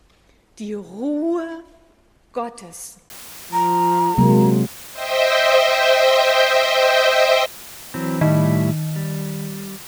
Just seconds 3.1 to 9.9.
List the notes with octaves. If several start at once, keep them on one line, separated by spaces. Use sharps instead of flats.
F3 A#5
C3 F#3 G#3 A#3
C5 D#5 E5 G5
E3 F#3 C4
A2 D#3 G3 E4
G3